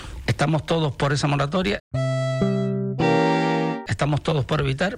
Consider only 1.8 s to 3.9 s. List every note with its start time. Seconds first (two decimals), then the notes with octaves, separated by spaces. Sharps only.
1.94 C3 E5
2.41 G3
3.00 E3 A#3 C#4 G4 A#4